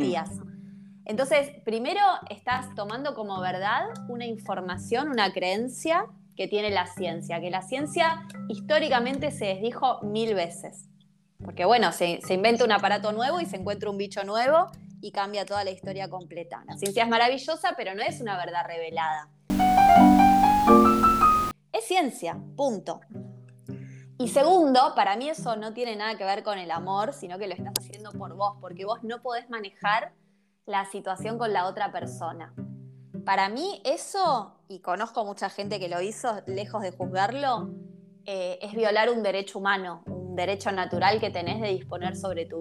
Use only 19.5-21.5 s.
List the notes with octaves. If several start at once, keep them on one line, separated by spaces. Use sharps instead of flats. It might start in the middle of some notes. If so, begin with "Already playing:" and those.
Already playing: G3 B3 D4
F#5
G5
F5
G3 B3 D4 F#5
G5
G#5
A3 C4 F4 A#4 D5 D6
E6
E6
D#6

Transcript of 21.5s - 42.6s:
es ciencia, punto. Y segundo, para mí eso no tiene nada que ver con el amor, sino que lo estás haciendo por vos, porque vos no podés manejar la situación con la otra persona. Para mí eso, y conozco mucha gente que lo hizo, lejos de juzgarlo, eh, es violar un derecho humano, un derecho natural que tenés de disponer sobre tu